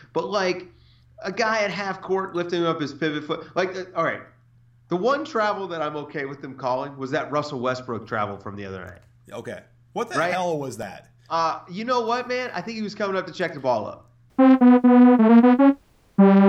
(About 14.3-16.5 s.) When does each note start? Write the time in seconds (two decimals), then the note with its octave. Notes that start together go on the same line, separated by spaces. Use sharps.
14.38 C4
14.61 B3
14.84 B3
15.19 A3
15.29 A#3
15.43 B3
15.59 C#4
16.18 G3